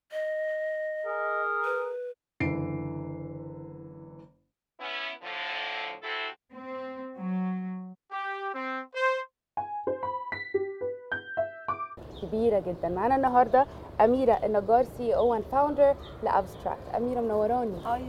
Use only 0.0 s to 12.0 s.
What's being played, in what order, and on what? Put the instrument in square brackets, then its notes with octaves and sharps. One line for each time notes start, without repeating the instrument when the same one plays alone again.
[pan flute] D#5
[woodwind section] G#4 A#4
[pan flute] B4
[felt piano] F#1 D3 E3 C7 D7
[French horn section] B3 C#4 E4
A2 D3 F3
C3 C4 E4 F#4 A4
[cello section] C4
F#3
[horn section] G4
C4
C5
[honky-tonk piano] G#5
C5
B5
B6
G4
B4
G6
E5
D6